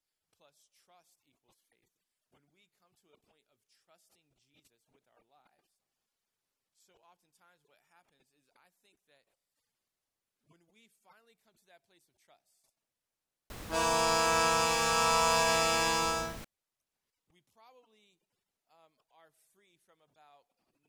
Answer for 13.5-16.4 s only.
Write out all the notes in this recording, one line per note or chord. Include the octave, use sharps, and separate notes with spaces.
E3 A#3 E4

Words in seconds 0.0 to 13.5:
plus trust equals faith. When we come to a point of trusting Jesus with our lives, so oftentimes what happens is I think that when we finally come to that place of trust,